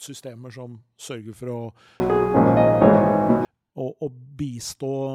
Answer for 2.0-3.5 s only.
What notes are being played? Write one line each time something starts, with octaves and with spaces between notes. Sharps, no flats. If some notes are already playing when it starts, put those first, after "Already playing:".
Already playing: B1 B2 F#3
G#4
A#1 G#2 D#3 A#3 C#4
D#5
G#1 G#2 E3 G#3 B3 C#5
B2 F#3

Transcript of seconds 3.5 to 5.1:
å, bistå